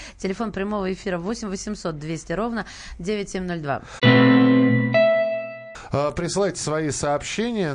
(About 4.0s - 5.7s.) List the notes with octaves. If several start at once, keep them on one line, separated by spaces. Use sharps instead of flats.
B2 A3 C4 B4
E5